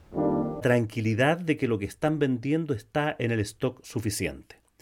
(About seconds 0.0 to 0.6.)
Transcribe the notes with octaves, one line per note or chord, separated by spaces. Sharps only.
F2 D#3 G3 A#3 D4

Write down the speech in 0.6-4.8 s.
tranquilidad de que lo que están vendiendo está en el stock suficiente.